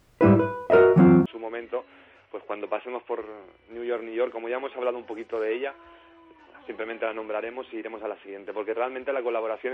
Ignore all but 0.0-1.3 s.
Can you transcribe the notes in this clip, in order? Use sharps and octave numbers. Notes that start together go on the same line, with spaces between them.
G#2 G3 E4 B4
B4
F#4 A#4 B4 D#5 E5
E3 F#3 C4 F4